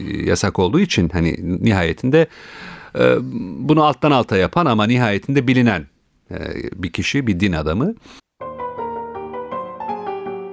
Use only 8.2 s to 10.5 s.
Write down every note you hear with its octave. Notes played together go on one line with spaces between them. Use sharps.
D#2 C5 C6
B4 B5
D#2 A#4 A#5
A#4 A#5
D#2 G4 G5
B4 B5
F#3 C5 C6
A5
F#3 G#4 G#5
G4 G5
F#3 G4 G5